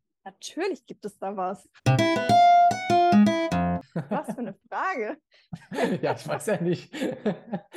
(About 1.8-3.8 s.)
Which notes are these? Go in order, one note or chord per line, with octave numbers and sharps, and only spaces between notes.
C3
E4
B3
F5
F#5
F4
G#3
E4
F2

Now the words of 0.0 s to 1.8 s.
Natürlich gibt es da was.